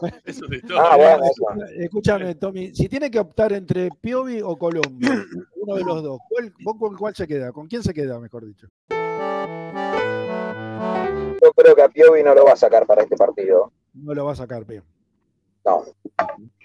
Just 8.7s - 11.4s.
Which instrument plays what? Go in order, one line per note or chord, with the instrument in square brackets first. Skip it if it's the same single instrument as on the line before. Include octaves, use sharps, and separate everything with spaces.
[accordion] E3 [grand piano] A4
[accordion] G3 C#4 G4 D5
E3
G3 C#4 G4 D5
[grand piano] A4
[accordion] A2 [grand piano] B4
[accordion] F#3 A3
A2
F#3 A3
[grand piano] F#4
[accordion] D2 [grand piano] G4